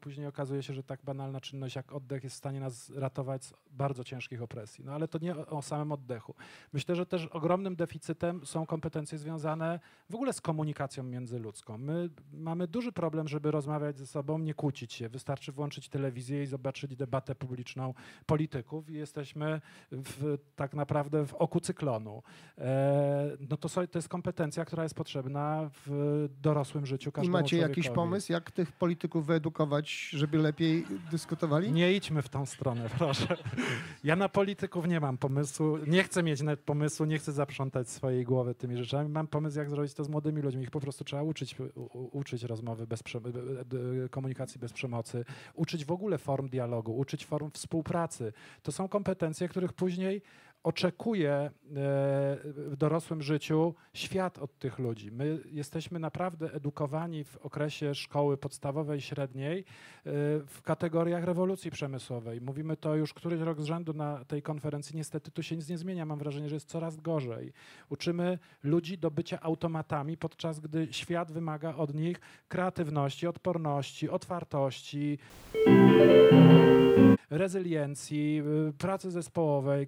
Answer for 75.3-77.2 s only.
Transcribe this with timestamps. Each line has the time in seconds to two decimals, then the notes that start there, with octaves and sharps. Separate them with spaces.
75.54 A4
75.66 C3 E3 G3 C4 E4 G4
75.88 F4 A4
76.00 D5
76.09 A4 C5
76.31 C3 E3 C4 A#4
76.41 A4
76.50 G4 A#4
76.96 A2 G3 C4